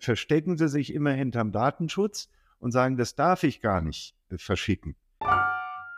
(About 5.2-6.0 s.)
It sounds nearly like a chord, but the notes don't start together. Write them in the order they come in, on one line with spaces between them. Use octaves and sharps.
A5 D6 F#5 F6